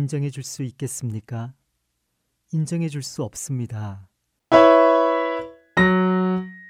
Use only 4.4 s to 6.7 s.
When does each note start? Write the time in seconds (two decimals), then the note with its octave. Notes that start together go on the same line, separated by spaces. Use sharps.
4.52 E4 B4 C#5 E5
5.77 F#3 A#6